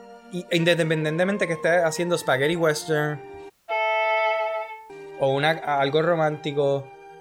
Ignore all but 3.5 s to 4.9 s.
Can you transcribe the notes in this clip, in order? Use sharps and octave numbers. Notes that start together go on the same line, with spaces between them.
A4 E5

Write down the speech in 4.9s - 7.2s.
o una, algo romántico,